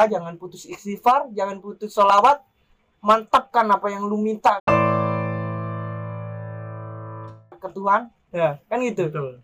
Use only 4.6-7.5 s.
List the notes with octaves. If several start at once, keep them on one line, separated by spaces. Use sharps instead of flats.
A2 E3 D5 C6 D6 E7